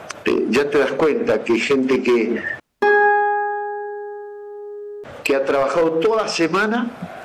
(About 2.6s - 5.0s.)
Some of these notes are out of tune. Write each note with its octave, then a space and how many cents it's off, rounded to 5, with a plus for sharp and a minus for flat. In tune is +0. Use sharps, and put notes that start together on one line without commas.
G#4 -10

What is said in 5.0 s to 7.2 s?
que ha trabajado toda semana